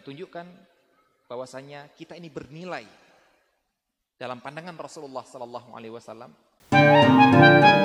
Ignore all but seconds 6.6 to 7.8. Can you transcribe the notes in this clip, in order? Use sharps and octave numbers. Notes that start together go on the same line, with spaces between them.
D3 G5
G#5
A#5
C3 D#3
G#5
D3 F3
G5
D#3 G3 G#5